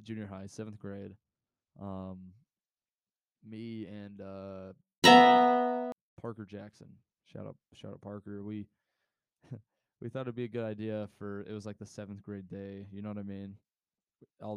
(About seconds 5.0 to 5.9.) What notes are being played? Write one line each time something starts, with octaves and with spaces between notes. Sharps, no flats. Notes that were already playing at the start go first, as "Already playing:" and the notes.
B3 E5 A#5 B5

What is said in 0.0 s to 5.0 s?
junior high, seventh grade. Um, me and uh